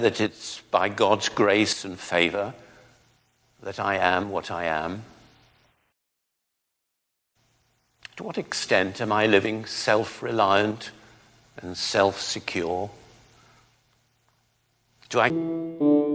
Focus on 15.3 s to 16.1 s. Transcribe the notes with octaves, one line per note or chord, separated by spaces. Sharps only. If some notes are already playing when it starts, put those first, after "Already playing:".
Already playing: E3
D3